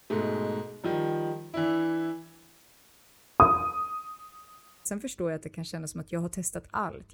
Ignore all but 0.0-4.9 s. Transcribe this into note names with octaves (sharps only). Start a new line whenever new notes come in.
G#2 B2 G#3 A3
D#3 F3 G3
E3 D4 E4
D#6